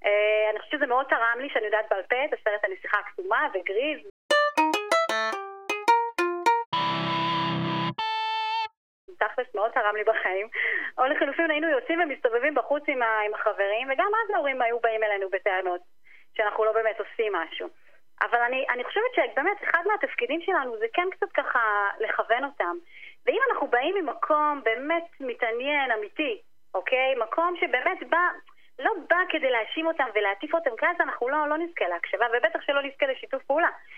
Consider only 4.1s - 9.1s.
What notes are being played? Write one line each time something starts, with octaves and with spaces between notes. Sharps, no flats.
D5
D#4
G#4
E5
A3
G4
G#4
A#4
F4
A#4
C2 E3
A4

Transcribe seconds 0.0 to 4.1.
אני חושבת שזה מאוד תרם לי, שאני יודעת בעל פה, את הסרט הנסיכה הקסומה וגריז,